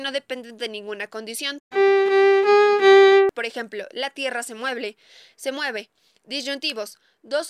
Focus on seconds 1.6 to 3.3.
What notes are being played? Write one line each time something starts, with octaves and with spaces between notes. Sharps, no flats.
G4
G4
G#4
G4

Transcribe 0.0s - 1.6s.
no dependen de ninguna condición.